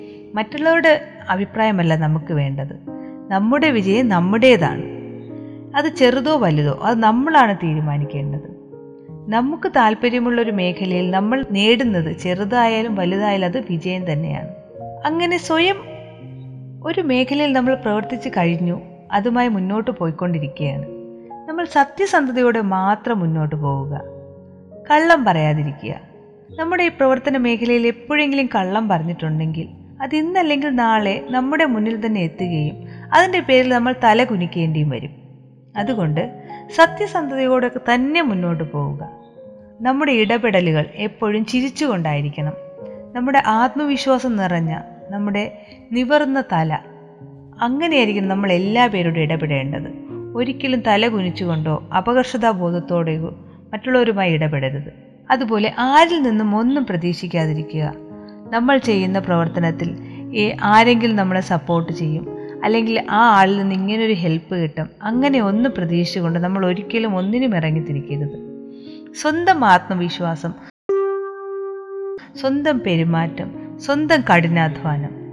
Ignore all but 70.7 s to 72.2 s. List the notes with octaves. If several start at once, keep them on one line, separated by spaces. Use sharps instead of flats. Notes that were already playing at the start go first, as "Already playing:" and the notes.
G4